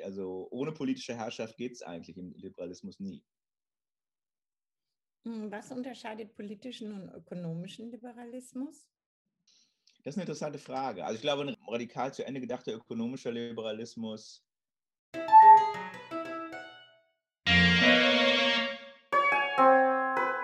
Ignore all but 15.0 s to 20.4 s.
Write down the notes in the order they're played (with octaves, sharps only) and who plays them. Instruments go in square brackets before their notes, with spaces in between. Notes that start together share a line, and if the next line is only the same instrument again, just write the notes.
[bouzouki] E4
A5
G#3
G#4
F#3
B4
E4
E4
F#5
[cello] F2 F5 [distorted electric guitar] A#3
[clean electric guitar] B3 B4 D#5 [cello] C#5 F5
[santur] C#5
G#5
C4
B4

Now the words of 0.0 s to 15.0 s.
Also ohne politische Herrschaft geht es eigentlich im Liberalismus nie. Hm, was unterscheidet politischen und ökonomischen Liberalismus? Das ist eine interessante Frage. Also ich glaube, ein radikal zu Ende gedachter ökonomischer Liberalismus